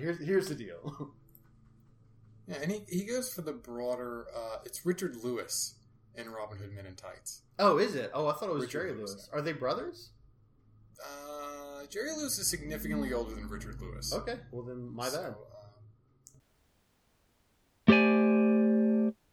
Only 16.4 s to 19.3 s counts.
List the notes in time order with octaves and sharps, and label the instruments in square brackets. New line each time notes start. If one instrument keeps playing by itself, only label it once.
[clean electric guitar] A3 G4 C5 D5 G#5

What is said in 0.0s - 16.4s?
Here's here's the deal. Yeah, and he, he goes for the broader. Uh, it's Richard Lewis in Robin Hood Men in Tights. oh, is it? Oh, I thought it was Richard Jerry Lewis. Lewis. Are they brothers? Uh, Jerry Lewis is significantly older than Richard Lewis. Okay, well then my So, bad. um,